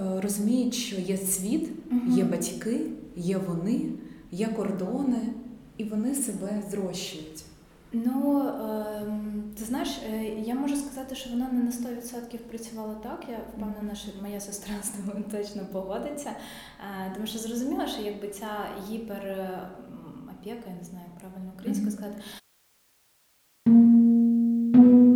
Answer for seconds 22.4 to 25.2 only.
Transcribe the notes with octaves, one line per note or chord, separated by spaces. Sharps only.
A#3
B3